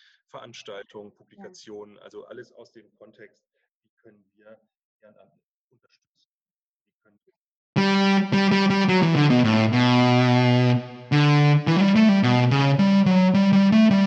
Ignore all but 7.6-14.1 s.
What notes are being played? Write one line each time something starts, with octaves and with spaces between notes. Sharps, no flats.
G3
G3
G3
G3
F#3
E3
D3
B2
A2
B2
D3
E3
F#3
G3
A3
G3
B2
C#3
G3
F#3
G3
G3
A3
G3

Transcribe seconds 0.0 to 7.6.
Veranstaltungen, Publikationen, ja. also alles aus dem Kontext, wie können wir Ehrenamt unterstützen, wie können wir